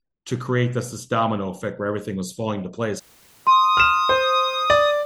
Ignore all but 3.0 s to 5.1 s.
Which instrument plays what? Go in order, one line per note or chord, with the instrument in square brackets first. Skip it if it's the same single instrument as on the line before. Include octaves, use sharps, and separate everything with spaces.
[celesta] C6 [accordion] D#6
[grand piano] F6 E7
C5
D5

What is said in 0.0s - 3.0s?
to create this, this domino effect where everything was falling to place?